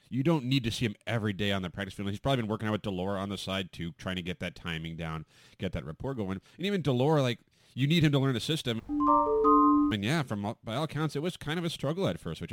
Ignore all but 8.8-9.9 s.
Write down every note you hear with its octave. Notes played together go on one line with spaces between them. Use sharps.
D4
C6
D5 A#5 D6
A4
D4 C6 D#6
D4